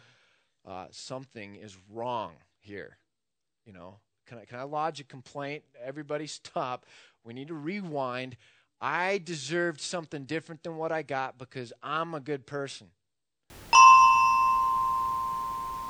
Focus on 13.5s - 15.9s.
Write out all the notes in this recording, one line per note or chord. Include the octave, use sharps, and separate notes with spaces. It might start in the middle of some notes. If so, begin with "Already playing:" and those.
A#5 C6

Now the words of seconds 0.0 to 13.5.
Uh, something is wrong here. You know, can I, can I lodge a complaint? Everybody stop. We need to rewind. I deserved something different than what I got because I'm a good person.